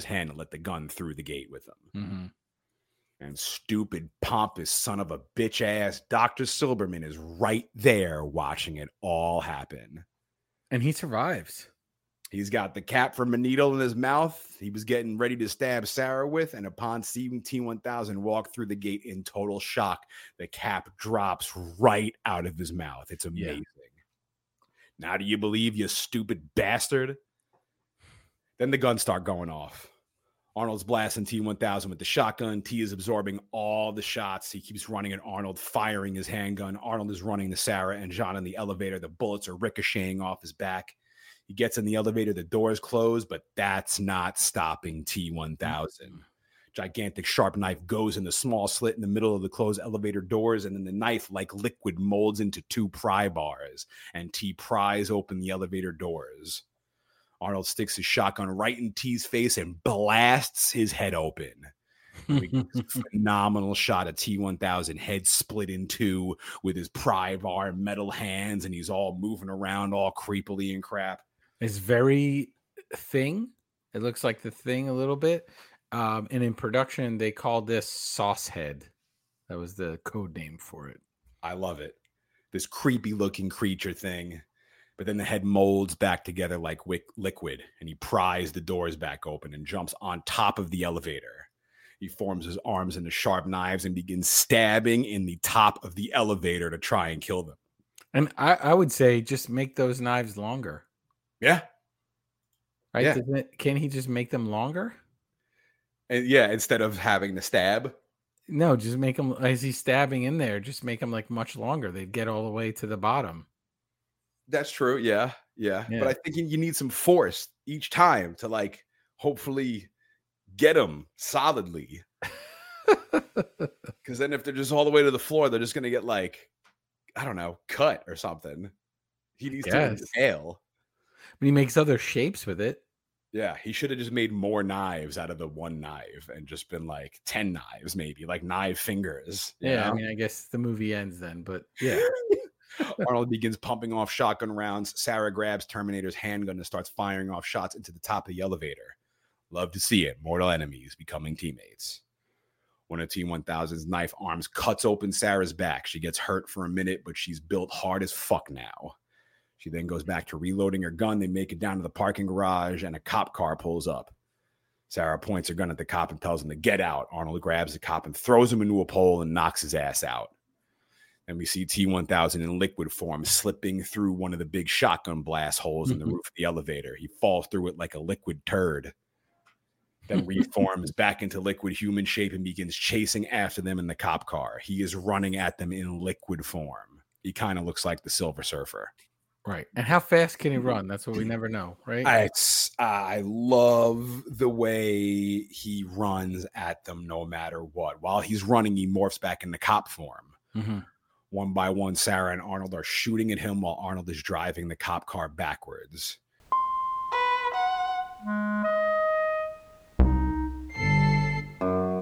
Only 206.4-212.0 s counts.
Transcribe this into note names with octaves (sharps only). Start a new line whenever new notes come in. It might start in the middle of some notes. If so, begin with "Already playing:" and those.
C6
B4
F#5
G#3
D#5
C2 D#4
G1 A4 C7
F#2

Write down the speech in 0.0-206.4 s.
hand and let the gun through the gate with him. Mhm. And stupid, pompous son of a bitch ass Dr. Silberman is right there watching it all happen. and he survives. He's got the cap from a needle in his mouth. He was getting ready to stab Sarah with, and upon seeing T1000 walk through the gate in total shock, the cap drops right out of his mouth. It's Yeah. Now, do you believe, you stupid bastard? Then the guns start going off. Arnold's blasting T1000 with the shotgun. T is absorbing all the shots. He keeps running at Arnold, firing his handgun. Arnold is running to Sarah and John in the elevator. The bullets are ricocheting off his back. He gets in the elevator, the doors close, but that's not stopping T1000. Gigantic sharp knife goes in the small slit in the middle of the closed elevator doors, and then the knife, like liquid, molds into two pry bars, and T pries open the elevator doors. Arnold sticks his shotgun right in T's face and blasts his head open. We get this phenomenal shot of T1000 head split in two with his pry bar metal hands, and he's all moving around all creepily and crap. It's very thing. It looks like the thing a little bit. Um, and in production, they called this Sauce Head. That was the code name for it. I love it. This creepy looking creature thing. But then the head molds back together like wick- liquid, and he pries the doors back open and jumps on top of the elevator. He forms his arms into sharp knives and begins stabbing in the top of the elevator to try and kill them. And I, I would say just make those knives longer. Yeah. Right? Yeah. It- Can he just make them longer? And yeah, instead of having to stab. No, just make them as he's stabbing in there. Just make them like much longer. They'd get all the way to the bottom. That's true. Yeah. Yeah. Yeah. But I think you- need some force each time to like hopefully get them solidly. Because then if they're just all the way to the floor, they're just going to get like, I don't know, cut or something. He needs to inhale. But he makes other shapes with it. Yeah, he should have just made more knives out of the one knife and just been like 10 knives, maybe like knife fingers. Yeah, I mean, I guess the movie ends then, but yeah. Arnold begins pumping off shotgun rounds. Sarah grabs Terminator's handgun and starts firing off shots into the top of the elevator. Love to see it. Mortal enemies becoming teammates. One of T 1000's knife arms cuts open Sarah's back. She gets hurt for a minute, but she's built hard as fuck now. She then goes back to reloading her gun. They make it down to the parking garage, and a cop car pulls up. Sarah points her gun at the cop and tells him to get out. Arnold grabs the cop and throws him into a pole and knocks his ass out. And we see T1000 in liquid form slipping through one of the big shotgun blast holes in the Mhm. roof of the elevator. He falls through it like a liquid turd, then reforms back into liquid human shape and begins chasing after them in the cop car. He is running at them in liquid form. He kind of looks like the Silver Surfer. Right. And how fast can he run? That's what we never know, right? I, I love the way he runs at them no matter what. While he's running, he morphs back into cop form. Mhm. One by one, Sarah and Arnold are shooting at him while Arnold is driving the cop car backwards.